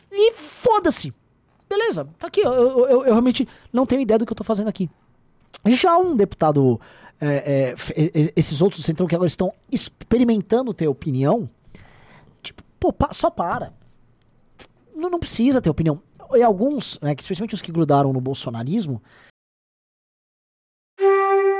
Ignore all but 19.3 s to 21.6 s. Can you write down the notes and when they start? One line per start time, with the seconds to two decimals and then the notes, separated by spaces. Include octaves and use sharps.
21.00 G4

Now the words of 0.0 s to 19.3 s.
E foda-se, beleza, tá aqui. Eu, eu, eu- eu realmente não tenho ideia do que eu tô fazendo aqui. Já um deputado, é, é, esses outros do Centrão que agora estão experimentando ter opinião, tipo, pô, pa- só para. Não, não precisa ter opinião. E alguns, né, que especialmente os que grudaram no bolsonarismo,